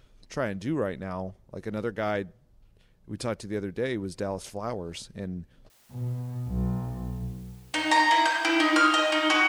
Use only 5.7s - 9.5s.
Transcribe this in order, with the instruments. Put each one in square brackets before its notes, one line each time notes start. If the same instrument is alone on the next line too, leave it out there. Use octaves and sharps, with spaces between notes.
[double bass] B2
B1
[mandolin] D#4
A#5
E4
G6
E4
D#4
F6
D#5
D#4
F#4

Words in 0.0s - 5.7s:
trying to do right now. Like another guy we talked to the other day was Dallas Flowers, and